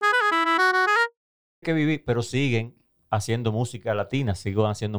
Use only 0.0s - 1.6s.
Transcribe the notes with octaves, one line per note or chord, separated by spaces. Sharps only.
G#4
B4
G#4
E4
E4
F#4
F#4
G#4
A#4